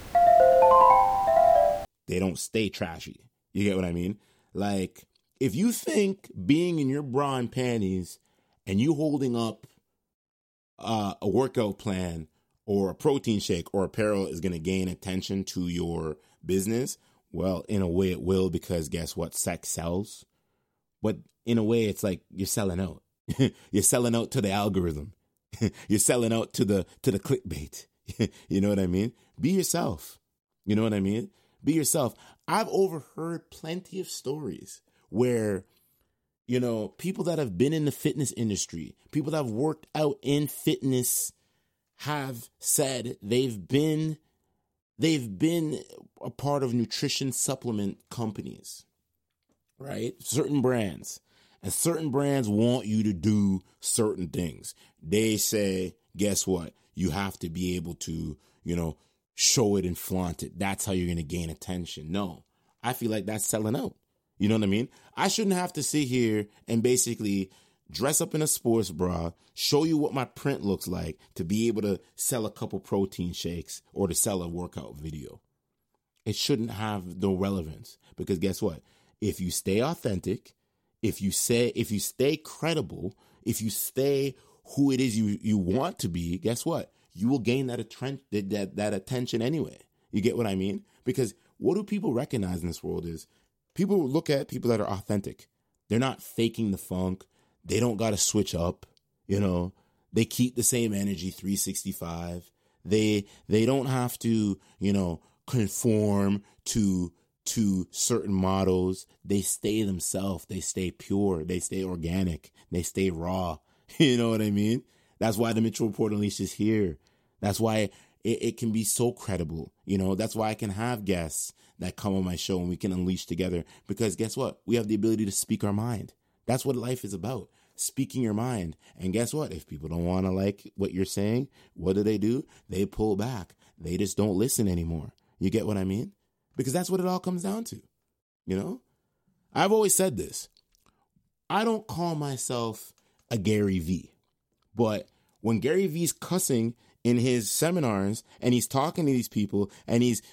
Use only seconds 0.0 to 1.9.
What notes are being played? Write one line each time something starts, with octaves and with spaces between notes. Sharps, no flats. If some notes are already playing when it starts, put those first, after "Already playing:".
F5
E5
C5
C5
A5
C6
B5
G5
E5
F5
E5
D5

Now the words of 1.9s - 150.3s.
They don't stay trashy. You get what I mean? Like, if you think being in your bra and panties and you holding up uh, a workout plan or a protein shake or apparel is going to gain attention to your business, well, in a way it will because guess what? Sex sells. But in a way it's like you're selling out. you're selling out to the algorithm. you're selling out to the to the clickbait. you know what I mean? Be yourself. You know what I mean? Be yourself. I've overheard plenty of stories where you know, people that have been in the fitness industry, people that have worked out in fitness have said they've been they've been a part of nutrition supplement companies, right? Certain brands. And certain brands want you to do certain things. They say, guess what? You have to be able to, you know, show it and flaunt it. That's how you're going to gain attention. No, I feel like that's selling out. You know what I mean? I shouldn't have to sit here and basically dress up in a sports bra, show you what my print looks like to be able to sell a couple protein shakes or to sell a workout video. It shouldn't have no relevance because guess what? If you stay authentic, if you say if you stay credible, if you stay who it is you you want to be, guess what? You will gain that that, that attention anyway. You get what I mean? Because what do people recognize in this world is people look at people that are authentic. They're not faking the funk. They don't got to switch up, you know. They keep the same energy 365. They they don't have to, you know, conform to to certain models. They stay themselves. They stay pure. They stay organic. They stay raw. You know what I mean? That's why the Mitchell Report Unleashed is here. That's why it, it can be so credible. You know, that's why I can have guests that come on my show and we can unleash together because guess what? We have the ability to speak our mind. That's what life is about. Speaking your mind. And guess what? If people don't want to like what you're saying, what do they do? They pull back. They just don't listen anymore. You get what I mean? Because that's what it all comes down to. You know? I've always said this. I don't call myself a Gary Vee. But when Gary Vee's cussing in his seminars and he's talking to these people and he's